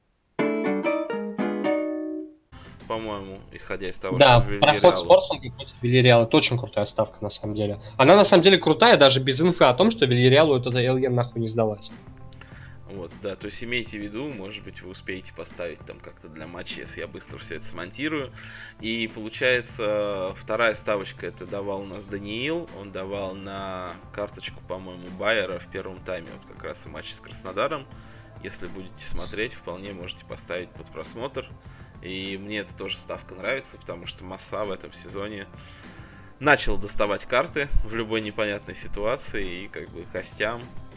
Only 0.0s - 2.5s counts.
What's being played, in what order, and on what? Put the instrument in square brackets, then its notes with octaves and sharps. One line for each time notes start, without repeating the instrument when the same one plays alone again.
[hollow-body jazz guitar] A3 D4 E4 G#4 A4
G3 D4 F#4 A4
D#4 E4 D5 D#5
G#3 A#4
G#3 B3 D4 D#4 F4 G#4
D#4 F#4 D5